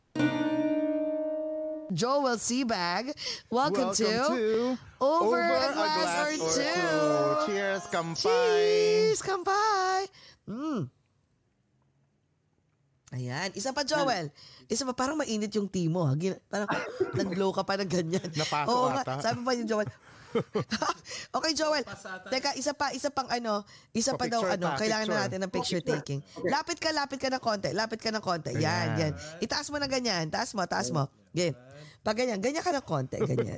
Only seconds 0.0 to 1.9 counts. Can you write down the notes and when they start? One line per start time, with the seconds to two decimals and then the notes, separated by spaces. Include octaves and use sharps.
0.15 D4 D#4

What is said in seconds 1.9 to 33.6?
Joel Sebag. Welcome, to, Over, a Glass, or, two. Cheers, kampay. Cheers! Kampay! Mm. Ayan. Isa pa, Joel. Isa pa, parang mainit yung tea mo. Ha? Parang nag-glow ka pa ng ganyan. Napasok Oo nga. ata. Sabi pa ni Joel, okay, Joel. Teka, isa pa, isa pang ano, isa pa daw ano, kailangan na natin ng picture taking. Lapit ka, lapit ka ng konti, lapit ka ng konti. Yan, Ayan. yan. Itaas mo na ganyan, taas mo, taas mo. Game. Pag ganyan, ganyan ka ng konti, ganyan.